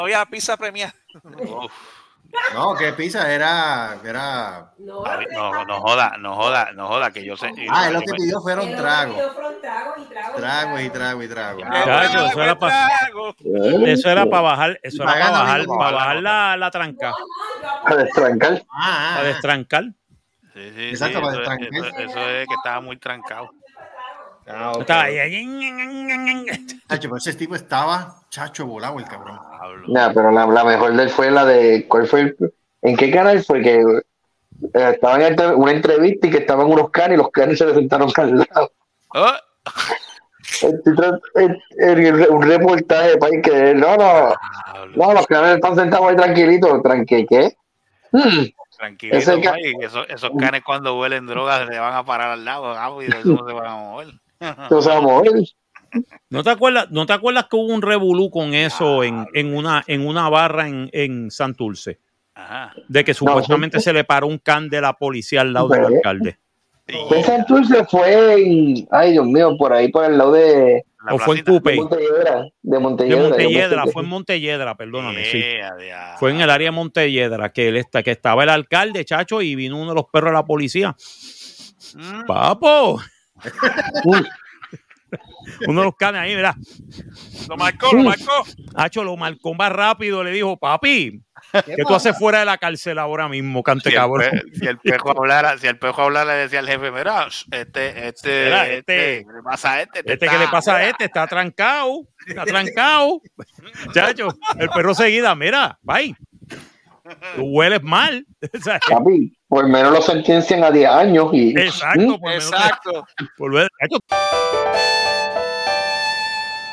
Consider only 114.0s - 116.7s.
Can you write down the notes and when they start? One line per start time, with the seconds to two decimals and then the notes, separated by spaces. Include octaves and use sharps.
114.12 D5 G5 D6
114.32 B4 E5
114.53 A4 D5
114.66 G5
114.74 B4 E5 A5
115.05 D5 G5
115.36 B4 E5 A5
115.67 D5 G5